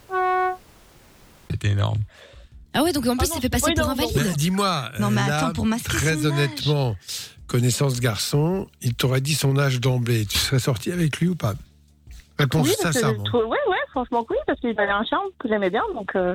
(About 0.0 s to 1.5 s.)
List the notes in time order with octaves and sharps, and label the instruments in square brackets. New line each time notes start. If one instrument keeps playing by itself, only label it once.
[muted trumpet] F#4